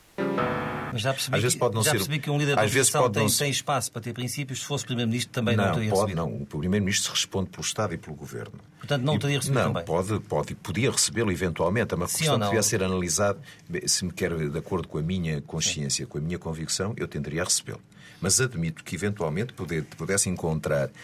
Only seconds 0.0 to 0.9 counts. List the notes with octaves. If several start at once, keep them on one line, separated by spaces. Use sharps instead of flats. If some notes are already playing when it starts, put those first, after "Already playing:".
C#3 F3 G3
G#1 D2 B2 B3 D#5 E6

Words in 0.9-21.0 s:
Mas já percebi, às vezes pode não já percebi ser, que um líder da oposição tem, tem, espaço para ter princípios, se fosse Primeiro-Ministro também não, não teria pode, recebido. Não, o Primeiro-Ministro responde pelo Estado e pelo Governo. Portanto, não e, teria recebido não, também? Pode, pode, podia recebê-lo eventualmente. É uma Sim questão que devia ser analisada. Se me quer, de acordo com a minha consciência, Sim. com a minha convicção, eu tenderia a recebê-lo. Mas admito que, eventualmente, poder, pudesse encontrar